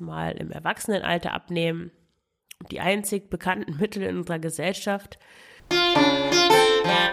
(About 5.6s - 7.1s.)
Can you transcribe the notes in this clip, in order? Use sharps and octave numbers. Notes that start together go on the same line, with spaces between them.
F4
C#3 D4
F4
C4 A4
F3 G3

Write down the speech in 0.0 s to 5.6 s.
Mal im Erwachsenenalter abnehmen. Die einzig bekannten Mittel in unserer Gesellschaft,